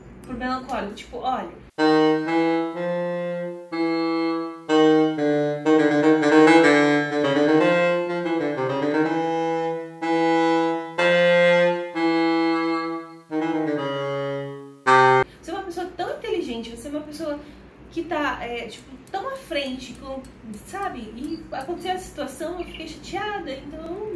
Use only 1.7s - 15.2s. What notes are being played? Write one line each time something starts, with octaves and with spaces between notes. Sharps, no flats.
D#3
E3
F3
E3
D#3
D3
D#3
D3
D3
D#3
D3
D#3
E3
D3
D3
C#3
D3
D#3
F3
F3
E3
D3
C3
C#3
D3
D#3
E3
E3
F3
E3
D#3
E3
D#3
D3
C#3
C3